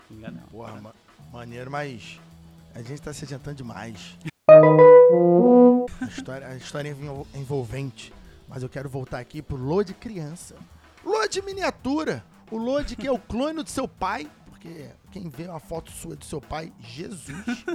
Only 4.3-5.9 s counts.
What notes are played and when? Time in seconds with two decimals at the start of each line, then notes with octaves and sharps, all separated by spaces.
4.48 D#3 D#5
4.63 B4
4.79 B4
5.10 F3
5.41 B3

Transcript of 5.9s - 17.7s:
A história, a história é envolvente. Mas eu quero voltar aqui pro Lodi criança. Lodi miniatura. O Lodi que é o clone do seu pai. Porque quem vê uma foto sua do seu pai, Jesus.